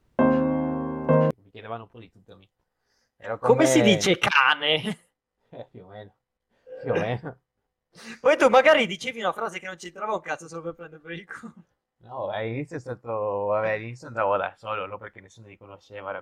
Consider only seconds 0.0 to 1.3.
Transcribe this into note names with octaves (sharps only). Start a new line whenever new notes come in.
D#2 D#3 C4 D#4 C5
D#3 A#3 D#4 C5